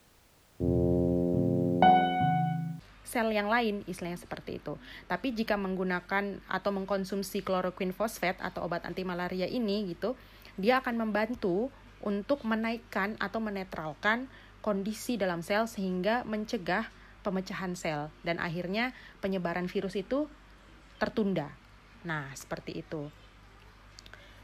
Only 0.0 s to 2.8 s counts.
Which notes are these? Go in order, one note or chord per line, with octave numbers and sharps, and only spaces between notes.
D#1 F2 C3
A2 C#3
G3 F#5
C#3 E3 C4